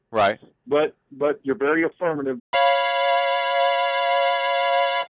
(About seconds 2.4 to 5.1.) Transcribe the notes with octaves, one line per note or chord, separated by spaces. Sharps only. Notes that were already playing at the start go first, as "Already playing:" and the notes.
C#5 F5 B5